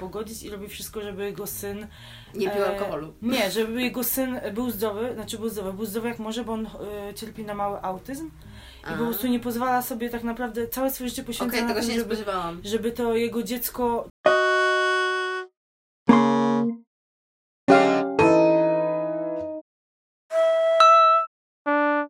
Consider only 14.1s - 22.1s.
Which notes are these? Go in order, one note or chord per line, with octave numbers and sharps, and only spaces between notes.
F#4 D#5
C#3 A#3 C6
D3 F#3 G#3 C#4 G4 F5
E3 D#4 A4 D#7
E5
E6
D4